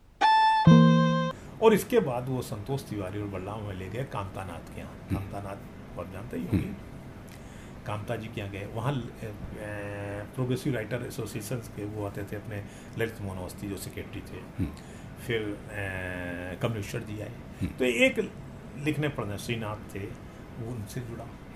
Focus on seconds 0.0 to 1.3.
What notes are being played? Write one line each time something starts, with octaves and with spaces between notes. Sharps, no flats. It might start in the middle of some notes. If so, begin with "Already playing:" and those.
A5
E3 A#3 C5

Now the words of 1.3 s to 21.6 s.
और इसके बाद वो संतोष तिवारी और बल्लाम में ले गए कामतानाथ के यहाँ। हम्म। कामतानाथ बहुत जानते ही होंगे। कामता जी के यहाँ गए। वहाँ प्रोग्रेसिव राइटर एसोसिएशन के वो आते थे अपने ललित मोहन अवस्थी जो सेक्रेटरी थे। फिर कमलेश्वर जी आए। तो एक लिखने पढ़ने श्रीनाथ थे। वो उनसे जुड़ा।